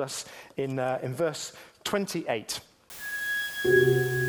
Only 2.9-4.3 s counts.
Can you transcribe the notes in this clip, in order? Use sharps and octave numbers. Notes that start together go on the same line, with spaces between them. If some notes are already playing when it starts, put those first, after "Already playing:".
G#6
C3 F#4